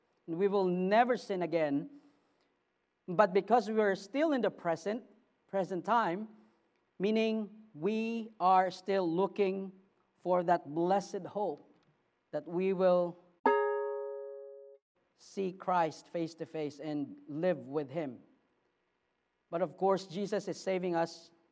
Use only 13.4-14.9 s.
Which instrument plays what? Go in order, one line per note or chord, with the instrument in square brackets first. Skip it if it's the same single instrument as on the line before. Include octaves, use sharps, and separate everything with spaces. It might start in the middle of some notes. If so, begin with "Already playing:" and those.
[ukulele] G#4 C#5 A#5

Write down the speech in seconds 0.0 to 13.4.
We will never sin again. But because we are still in the present, present time, meaning we are still looking for that blessed hope that we will